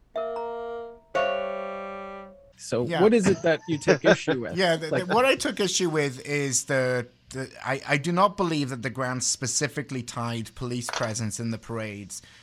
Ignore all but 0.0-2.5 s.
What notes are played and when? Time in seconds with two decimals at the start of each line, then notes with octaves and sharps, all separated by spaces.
0.16 A#3 A#4 E5
0.36 A#5
1.15 G3 C5 C#5 E5 F5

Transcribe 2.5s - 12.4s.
So Yeah. what is it that you take issue with? Yeah, the, Like- the, what uh I took issue with is the, the I, I do not believe that the grant specifically tied police presence in the parades